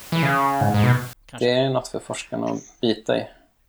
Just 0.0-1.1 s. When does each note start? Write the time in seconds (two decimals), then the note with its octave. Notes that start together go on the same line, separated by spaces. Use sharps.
0.12 E3
0.23 C#3
0.61 G#2
0.74 G#2
0.83 B2